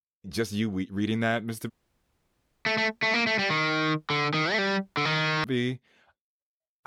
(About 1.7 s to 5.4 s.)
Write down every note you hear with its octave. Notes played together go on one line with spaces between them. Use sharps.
A3
A3
A3
A#3
A3
G3
D#3
D3
D#3
A3
G3
D3
D#3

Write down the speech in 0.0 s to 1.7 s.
just you we- reading that, Mr.